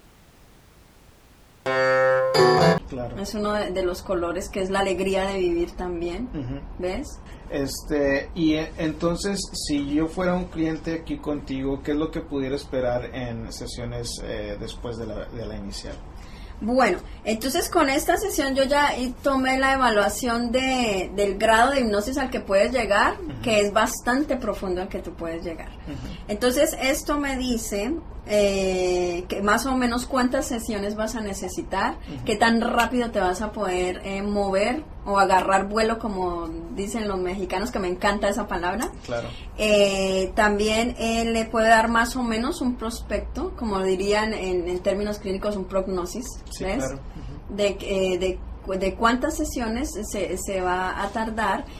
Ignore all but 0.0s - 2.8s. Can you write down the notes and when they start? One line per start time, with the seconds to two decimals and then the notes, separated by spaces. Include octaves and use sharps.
1.66 C3
2.35 D#2 B2 A4
2.57 F2 E3